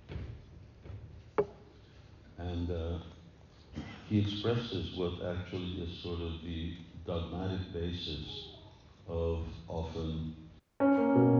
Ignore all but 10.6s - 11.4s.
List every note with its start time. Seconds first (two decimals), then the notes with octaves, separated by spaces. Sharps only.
10.80 C#4
10.98 A#3
11.15 B2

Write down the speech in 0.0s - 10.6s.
And uh, he expresses what actually is sort of the dogmatic basis of often